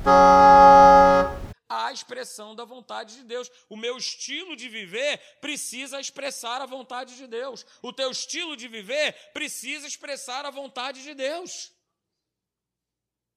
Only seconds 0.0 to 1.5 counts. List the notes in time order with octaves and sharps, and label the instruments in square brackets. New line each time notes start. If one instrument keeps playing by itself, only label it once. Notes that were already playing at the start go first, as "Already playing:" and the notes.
[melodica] F#3 C#4 G#4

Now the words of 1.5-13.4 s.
a expressão da vontade de Deus. O meu estilo de viver precisa expressar a vontade de Deus. O teu estilo de viver precisa expressar a vontade de Deus.